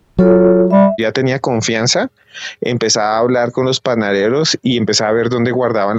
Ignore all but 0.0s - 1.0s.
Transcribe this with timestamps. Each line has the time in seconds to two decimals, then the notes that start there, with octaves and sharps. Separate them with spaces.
0.19 F#3 F4 A4 C#5
0.71 G3 E5